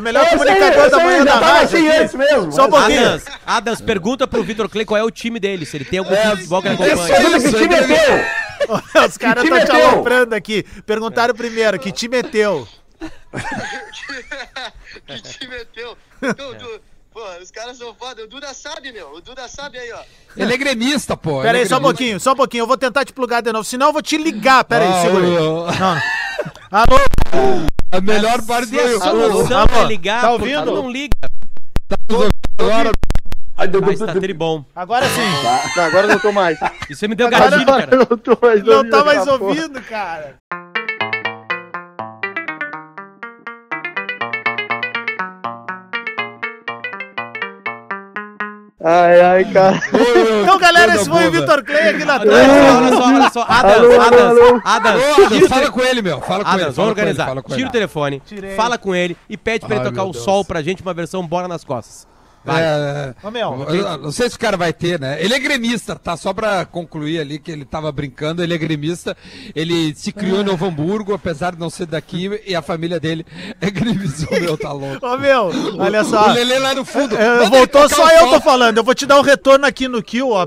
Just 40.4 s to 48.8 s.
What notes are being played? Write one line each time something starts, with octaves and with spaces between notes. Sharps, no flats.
F3
A3 A#4
A4
A2 G#4
A4
A2 A#4
F3 B4
F3
A2
G3 G4
E4
D#3 D#4
D4
D#3
G3
A#3
A#3
D#3 E4
F4
G3 B4
B4
A#2 A#4
A4
A#2 A4
G#4
A#2 A4
B4
A#3 A#4
A4
F#3
A#2
F#3
A#3 A#4
A4
A#2 G#4
A#3 A4
A#2 A#4
B4
G3
C5
A#2 B4
A4
G3 A#4
A#2 A4
G3
G#3
G#3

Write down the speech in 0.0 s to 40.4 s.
O melhor Esse aí, comunicador esse da aí, manhã da rádio. assim aqui. antes mesmo. Só um pouquinho. Adams, Adams, pergunta pro Vitor Clay qual é o time dele, se ele tem algum time de futebol que ele é acompanha. Pergunta isso, que time é teu? Os caras estão é te teu? aloprando aqui. Perguntaram primeiro, que time é teu? que time é teu? Tu, tu, pô, os caras são foda. O Duda sabe, meu. O Duda sabe aí, ó. Ele é gremista, pô. Pera Ele aí, é só um pouquinho, só um pouquinho. Eu vou tentar te plugar de novo, senão eu vou te ligar. Pera aí, Ah, segura aí. Alô? A melhor parte Se a foi solução Alô? é ligar, Tá ouvindo? não liga. agora. Ai, deu- Ah, está tribom. Agora sim. Não, agora eu não tô mais. Isso aí me deu Agora- gatilho, Agora cara. eu não tô mais Não ouvindo tá mais porra. ouvindo, cara.